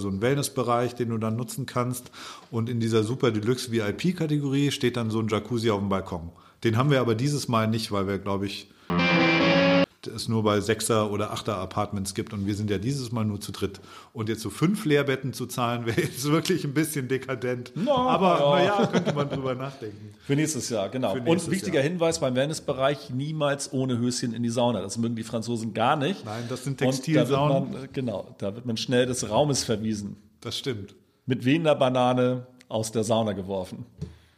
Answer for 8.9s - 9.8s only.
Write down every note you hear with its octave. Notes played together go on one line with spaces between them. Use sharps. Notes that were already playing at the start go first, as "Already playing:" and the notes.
Already playing: F2
C4
E3
C4
F2 C#4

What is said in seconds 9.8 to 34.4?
es nur bei Sechser- oder Achter-Apartments gibt und wir sind ja dieses Mal nur zu dritt. Und jetzt so fünf Leerbetten zu zahlen, wäre jetzt wirklich ein bisschen dekadent. aber ja. naja, könnte man drüber nachdenken. Für nächstes Jahr, genau. Nächstes Und wichtiger Jahr. Hinweis beim Wellnessbereich, niemals ohne Höschen in die Sauna. Das mögen die Franzosen gar nicht. Nein, das sind Textilsaunen. äh, genau, da wird man schnell des Raumes verwiesen. Das stimmt. Mit wehender Banane aus der Sauna geworfen.